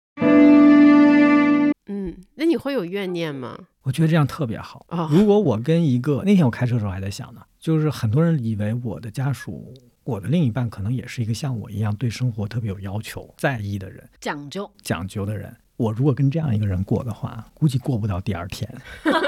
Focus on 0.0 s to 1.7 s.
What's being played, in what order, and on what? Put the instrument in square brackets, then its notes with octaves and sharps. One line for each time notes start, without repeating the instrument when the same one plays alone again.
[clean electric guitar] A2 E3 B3 E4 B4 [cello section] D4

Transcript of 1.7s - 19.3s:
嗯，那你会有怨念吗？我觉得这样特别好。如果我跟一个那天我开车的时候还在想呢，就是很多人以为我的家属，我的另一半可能也是一个像我一样对生活特别有要求、在意的人，讲究讲究的人。我如果跟这样一个人过的话，估计过不到第二天。